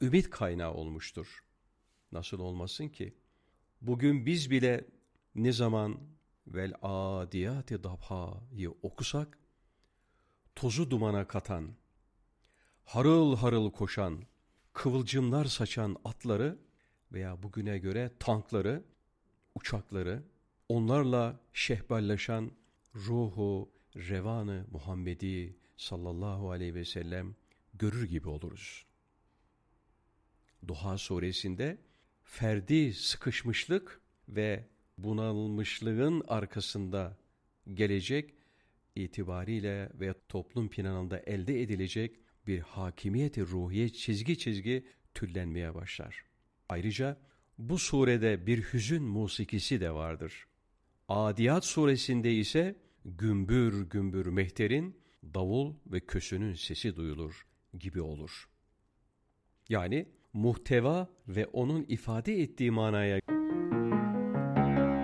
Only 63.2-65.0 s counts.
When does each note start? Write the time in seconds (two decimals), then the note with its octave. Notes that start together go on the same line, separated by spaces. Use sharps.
63.28 D#4
63.50 F3
63.72 A#2
63.92 G#3
64.14 B3
64.34 C#3
64.56 C#2
64.76 C#4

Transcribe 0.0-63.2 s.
ümit kaynağı olmuştur. Nasıl olmasın ki? Bugün biz bile ne zaman vel adiyati dabha'yı okusak, tozu dumana katan, harıl harıl koşan, kıvılcımlar saçan atları veya bugüne göre tankları, uçakları, onlarla şehballaşan ruhu, revanı Muhammedi sallallahu aleyhi ve sellem görür gibi oluruz. Duha suresinde ferdi sıkışmışlık ve bunalmışlığın arkasında gelecek itibariyle ve toplum planında elde edilecek bir hakimiyeti ruhiye çizgi çizgi tüllenmeye başlar. Ayrıca bu surede bir hüzün musikisi de vardır. Adiyat suresinde ise gümbür gümbür mehterin, davul ve kösünün sesi duyulur gibi olur. Yani muhteva ve onun ifade ettiği manaya